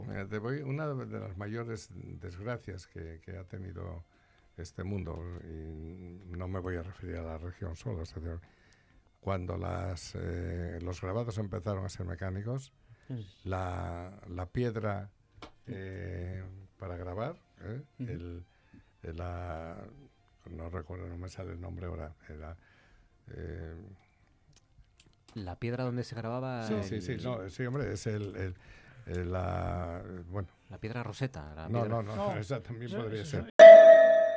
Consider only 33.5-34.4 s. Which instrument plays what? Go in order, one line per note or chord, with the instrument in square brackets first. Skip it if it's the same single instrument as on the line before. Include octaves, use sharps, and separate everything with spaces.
[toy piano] D#5 E5